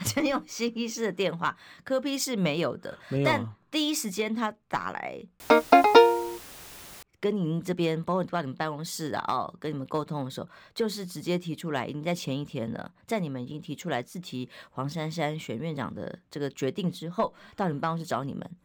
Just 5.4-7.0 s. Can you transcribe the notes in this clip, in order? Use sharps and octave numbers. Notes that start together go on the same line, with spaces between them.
A#3 D#4
C#4 F4
G#4
F4 A#4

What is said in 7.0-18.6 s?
跟您这边，包括到你们办公室啊，哦，跟你们沟通的时候，就是直接提出来，已经在前一天了，在你们已经提出来自提黄珊珊选院长的这个决定之后，到你们办公室找你们，